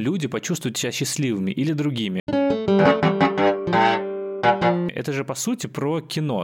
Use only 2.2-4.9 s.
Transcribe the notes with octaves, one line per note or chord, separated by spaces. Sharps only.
D4
C#4
A3
G3
E2
F2 A3
E2 G3
F2
G2
F3
A2 G3
A#2 G3
A#2 F3